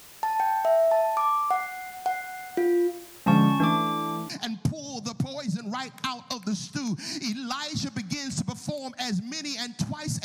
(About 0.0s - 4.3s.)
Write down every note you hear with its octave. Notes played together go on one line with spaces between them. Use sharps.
A5
G5
E5
A5
D6
F#5
F#5
F4
D3 F3 G#3 C#4 A5 C#6
E3 A3 D4 D6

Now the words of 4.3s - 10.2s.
and pulled the poison right out of the stew. Elijah begins to perform as many and twice